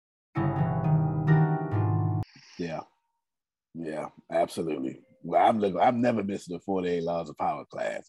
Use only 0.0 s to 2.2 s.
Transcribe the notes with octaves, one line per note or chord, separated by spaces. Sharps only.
G1 C#3 C#4 E4 D#5 C#7
B2 E3 C#4
D#3 D#7
D#3 E3 D4 F#4 G4 A#4
G#2 B2 D4 F4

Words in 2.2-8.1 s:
Yeah, yeah, absolutely. Well, I'm looking. I'm never missing the 48 laws of power class.